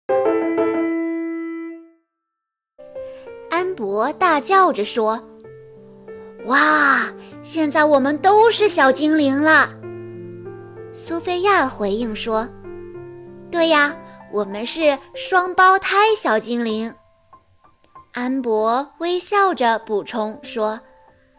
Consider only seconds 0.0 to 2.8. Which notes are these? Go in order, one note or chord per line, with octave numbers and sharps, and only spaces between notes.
G4 C5
E4 A4
E4
E4 A4
E4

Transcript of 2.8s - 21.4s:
安博大叫着说：“哇，现在我们都是小精灵了。”苏菲亚回应说：“对呀，我们是双胞胎小精灵。”安博微笑着补充说